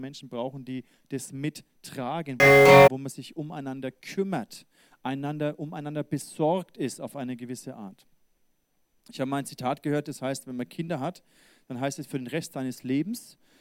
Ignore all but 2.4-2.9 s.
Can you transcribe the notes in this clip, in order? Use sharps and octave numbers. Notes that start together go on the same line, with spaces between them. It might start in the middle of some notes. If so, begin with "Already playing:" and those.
Already playing: C#3 F#4 G#4
C#3 F#3